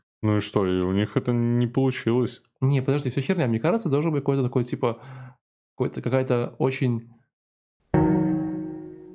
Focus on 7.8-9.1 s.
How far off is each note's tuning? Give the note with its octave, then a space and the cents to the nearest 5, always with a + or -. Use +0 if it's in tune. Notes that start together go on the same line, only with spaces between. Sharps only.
D#3 +15 F#3 -25